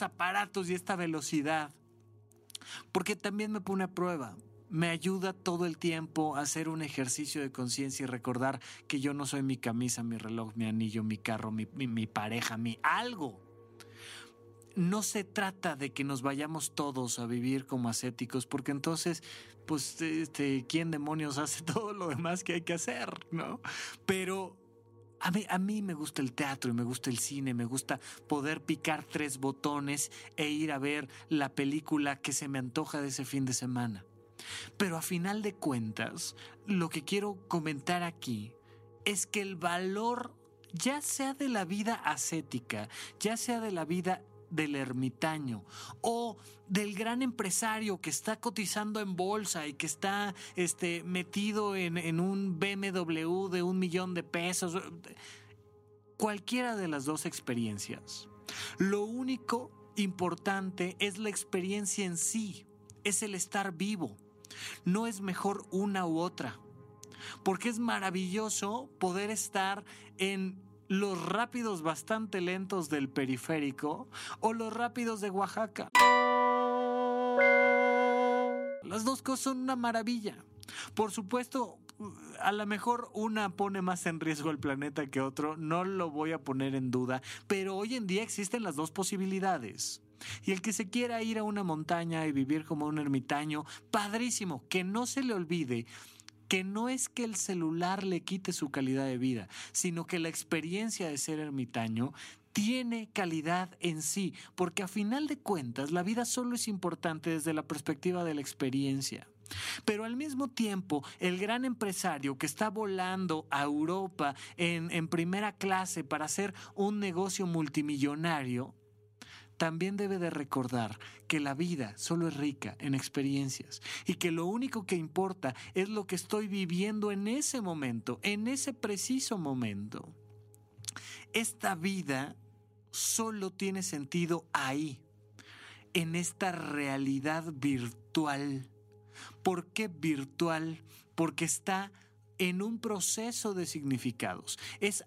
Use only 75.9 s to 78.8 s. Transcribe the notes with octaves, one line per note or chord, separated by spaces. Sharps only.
B3 D5 B5
C#5 F#6 C7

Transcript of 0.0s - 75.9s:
aparatos y esta velocidad. Porque también me pone a prueba. Me ayuda todo el tiempo a hacer un ejercicio de conciencia y recordar que yo no soy mi camisa, mi reloj, mi anillo, mi carro, mi, mi pareja, mi algo no se trata de que nos vayamos todos a vivir como ascéticos, porque entonces, pues, este, ¿quién demonios hace todo lo demás que hay que hacer, no? Pero a mí, a mí, me gusta el teatro y me gusta el cine, me gusta poder picar tres botones e ir a ver la película que se me antoja de ese fin de semana. Pero a final de cuentas, lo que quiero comentar aquí es que el valor, ya sea de la vida ascética, ya sea de la vida del ermitaño o del gran empresario que está cotizando en bolsa y que está este, metido en, en un BMW de un millón de pesos. Cualquiera de las dos experiencias. Lo único importante es la experiencia en sí, es el estar vivo. No es mejor una u otra, porque es maravilloso poder estar en los rápidos bastante lentos del periférico o los rápidos de Oaxaca.